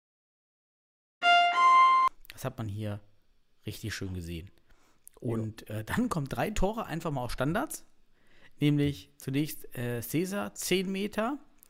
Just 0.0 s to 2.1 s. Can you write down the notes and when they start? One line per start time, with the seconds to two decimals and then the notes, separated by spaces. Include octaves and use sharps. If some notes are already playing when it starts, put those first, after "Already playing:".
1.23 F5
1.53 C6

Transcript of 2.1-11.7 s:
Das hat man hier richtig schön gesehen. Und äh, dann kommen drei Tore einfach mal aus Standards. Nämlich zunächst äh, Cesar 10 Meter,